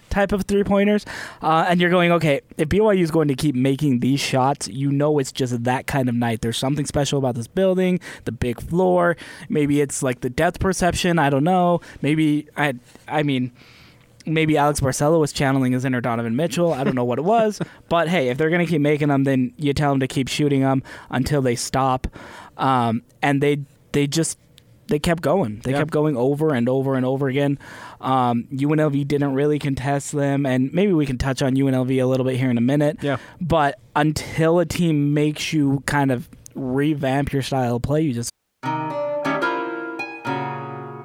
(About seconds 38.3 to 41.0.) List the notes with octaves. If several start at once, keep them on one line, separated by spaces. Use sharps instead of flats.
C3 D#3
D4
D#3 G3 A3 C#4 G4 E5
E4 F4 A#4 C5
G#5
A#2 C#3 F#4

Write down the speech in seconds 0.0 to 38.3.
type of three pointers. Uh, and you're going, okay, if BYU is going to keep making these shots, you know it's just that kind of night. There's something special about this building, the big floor. Maybe it's like the depth perception. I don't know. Maybe, I, I mean, maybe Alex Barcelo was channeling his inner Donovan Mitchell. I don't know what it was, but hey, if they're going to keep making them, then you tell them to keep shooting them until they stop. Um, and they they just they kept going. They Yeah. kept going over and over and over again. Um, UNLV didn't really contest them, and maybe we can touch on UNLV a little bit here in a minute. Yeah. But until a team makes you kind of revamp your style of play, you just